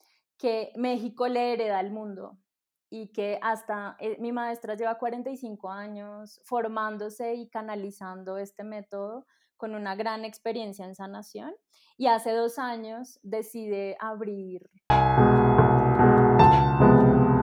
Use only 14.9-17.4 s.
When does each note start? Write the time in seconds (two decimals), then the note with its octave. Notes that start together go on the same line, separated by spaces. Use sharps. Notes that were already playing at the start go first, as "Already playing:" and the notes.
Already playing: C2 G#5
15.17 B2 G#3
15.58 C2
15.99 B2 G#3
16.39 C#2 A5
16.80 C3 F3 G#3 B3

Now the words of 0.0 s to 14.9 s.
que México le hereda al mundo y que hasta eh, mi maestra lleva 45 años formándose y canalizando este método con una gran experiencia en sanación y hace dos años decide abrir